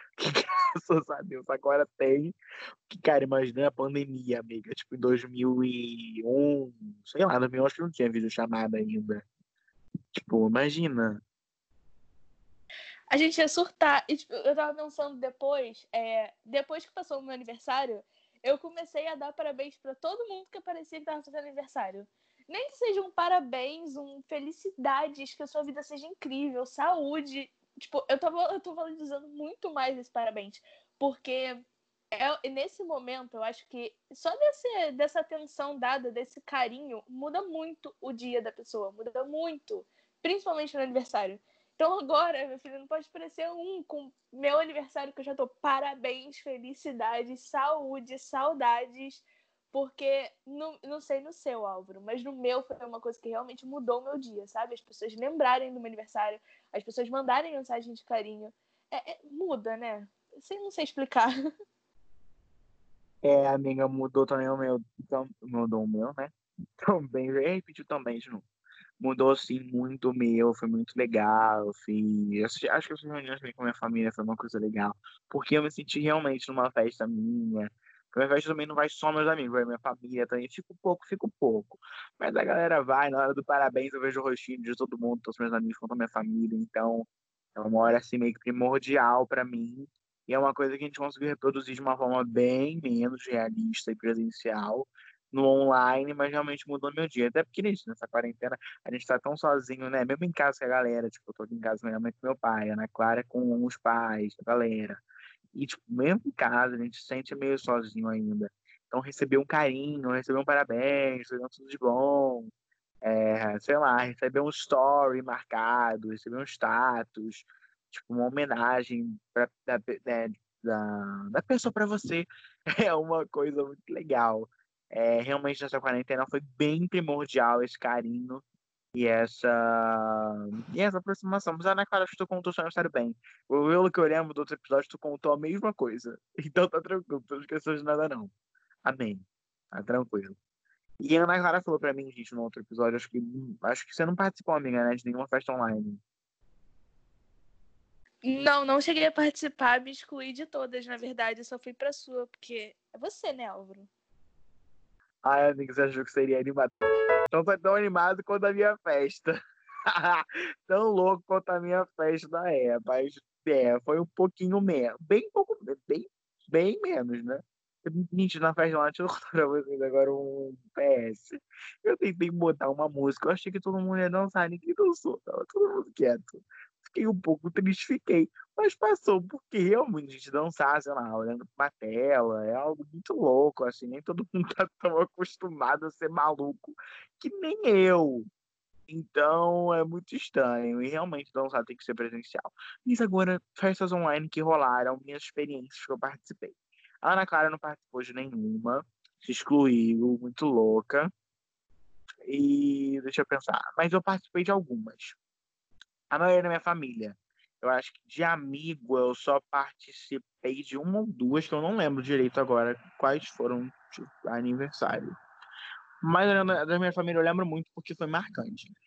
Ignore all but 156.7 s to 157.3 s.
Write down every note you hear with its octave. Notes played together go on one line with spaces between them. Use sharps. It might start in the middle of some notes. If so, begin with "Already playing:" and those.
A4 C#5
B4 E5